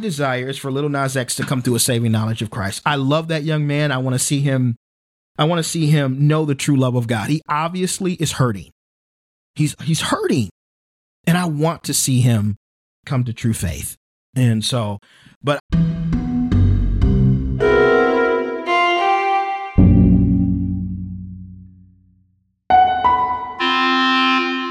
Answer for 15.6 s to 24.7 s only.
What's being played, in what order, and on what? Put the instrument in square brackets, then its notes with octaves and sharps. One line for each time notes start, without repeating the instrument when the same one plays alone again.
[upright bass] E3
B3
F#1
C2
[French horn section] B3 C4 F#4 [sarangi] E4 [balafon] G#4 [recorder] A#4
[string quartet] F4
G4
[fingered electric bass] A#1 F#2
[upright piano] F#5
B5
[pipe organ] C4 F4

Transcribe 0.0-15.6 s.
desire is for Little Nas X to come through a saving knowledge of Christ. I love that young man. I want to see him. I want to see him know the true love of God. He obviously is hurting. He's he's hurting, and I want to see him come to true faith. And so, but